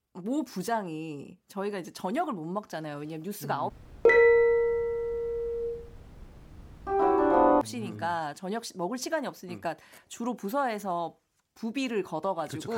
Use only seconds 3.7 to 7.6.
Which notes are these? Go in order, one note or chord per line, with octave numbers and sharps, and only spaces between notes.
A#4 B6
G4
E4 F#4 C#5
D4
F3 B3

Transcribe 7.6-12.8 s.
9시니까 저녁 시- 먹을 시간이 없으니까 주로 부서에서 부비를 걷어가지고 그렇죠.